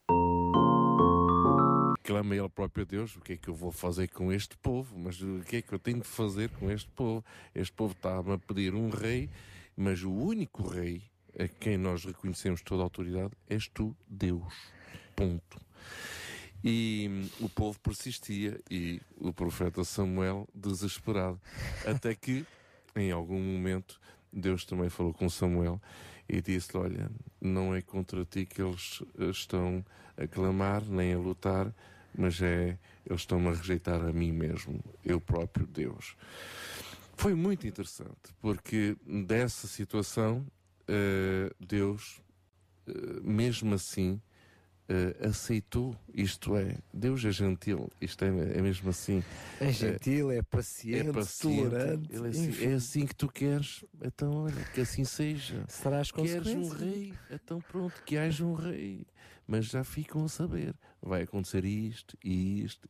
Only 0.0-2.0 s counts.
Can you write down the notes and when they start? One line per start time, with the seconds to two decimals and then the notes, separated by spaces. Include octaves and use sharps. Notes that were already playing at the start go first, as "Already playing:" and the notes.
0.09 F2 A#5
0.54 C#3 F3 A#3 C6
0.99 F2 C#6
1.29 D6
1.44 C#3 F3 A#3
1.58 E6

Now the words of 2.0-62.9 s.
clama ele próprio a Deus: o que é que eu vou fazer com este povo? Mas o que é que eu tenho de fazer com este povo? Este povo está-me a pedir um rei, mas o único rei a quem nós reconhecemos toda a autoridade, és tu, Deus. Ponto. E hum, o povo persistia e o profeta Samuel desesperado. Até que, em algum momento, Deus também falou com Samuel e disse-lhe: Olha, não é contra ti que eles eh, estão a clamar nem a lutar, mas é eles estão a rejeitar a mim mesmo, eu próprio Deus. Foi muito interessante, porque dessa situação, eh, Deus, eh, mesmo assim, eh, aceitou, isto é, Deus é gentil, isto é, é mesmo assim. É gentil, é paciente, tolerante, Ele é, assim, é assim que tu queres, então olha, que assim seja. Será as Queres um rei, então pronto, que haja um rei. Mas já ficam a saber, vai acontecer isto, isto,